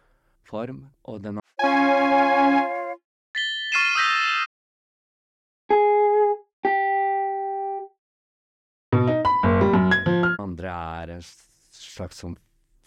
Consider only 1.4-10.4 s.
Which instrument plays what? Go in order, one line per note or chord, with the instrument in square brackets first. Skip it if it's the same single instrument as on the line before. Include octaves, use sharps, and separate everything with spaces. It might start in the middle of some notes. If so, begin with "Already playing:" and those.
[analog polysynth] C#4 G#5 [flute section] F4 C#5 F5
[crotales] A6 B6 G7
C#6 F6 A6 C7 D#7 E7
D#6 E6 G6 A#6 B6
[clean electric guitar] G#4
G4
[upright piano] B2
D#4
B5
F#1
G3
F#2
G#6
F3
F6